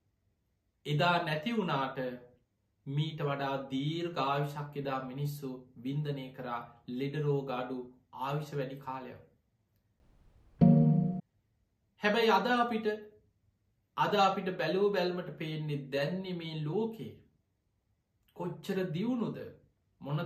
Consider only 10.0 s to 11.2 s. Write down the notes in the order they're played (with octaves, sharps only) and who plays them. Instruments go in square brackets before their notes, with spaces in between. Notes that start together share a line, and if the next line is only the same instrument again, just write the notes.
[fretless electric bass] D#3 F#3 A#3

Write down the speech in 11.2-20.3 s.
හැබැයි අද අපිට අද අපිට බැලූ බැල්මට පේන්නේ දැන්නේ මේ ලෝකේ කොච්චර දියුණුද මොන